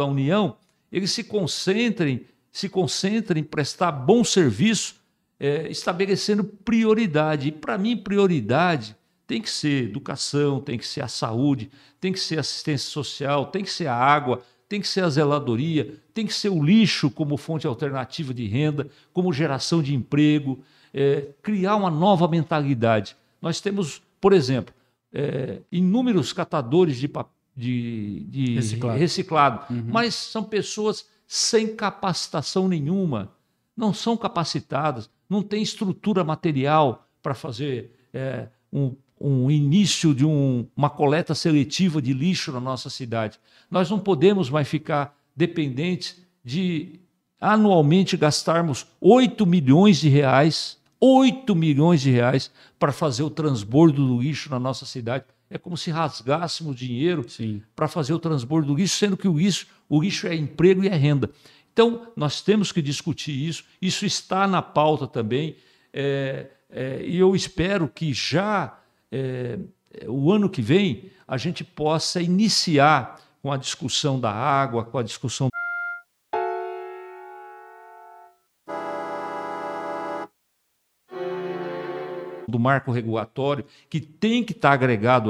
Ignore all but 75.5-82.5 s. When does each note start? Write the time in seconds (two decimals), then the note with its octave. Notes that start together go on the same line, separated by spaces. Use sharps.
75.54 F5
76.33 F#4 A4 F5 G#5
78.68 A#2 E3 G3 D4 E4 G#4
81.11 D3 F3 C4 F#4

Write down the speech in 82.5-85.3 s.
do marco regulatório, que tem que estar agregado